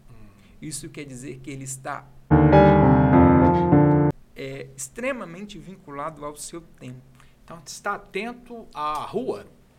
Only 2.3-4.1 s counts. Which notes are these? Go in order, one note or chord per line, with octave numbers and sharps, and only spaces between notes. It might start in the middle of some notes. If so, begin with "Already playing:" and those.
Already playing: D#2 D3
G3 G#5
C3
F2
F3
D3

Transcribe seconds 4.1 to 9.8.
é, extremamente vinculado ao seu tempo. Então, está atento à rua